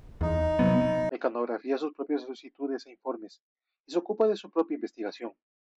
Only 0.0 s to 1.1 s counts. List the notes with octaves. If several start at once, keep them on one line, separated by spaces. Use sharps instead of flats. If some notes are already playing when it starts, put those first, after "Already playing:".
E2 D#4
C3 F#3 B3